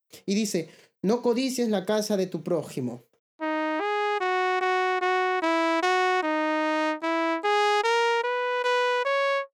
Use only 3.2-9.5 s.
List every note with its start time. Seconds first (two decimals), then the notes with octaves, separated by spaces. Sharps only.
3.41 D#4
3.80 G#4
4.21 F#4
4.61 F#4
5.01 F#4
5.42 E4
5.83 F#4
6.23 D#4
7.03 E4
7.44 G#4
7.84 A#4
8.24 B4
8.64 B4
9.05 C#5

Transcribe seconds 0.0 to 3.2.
Y dice, no codicies la casa de tu prójimo,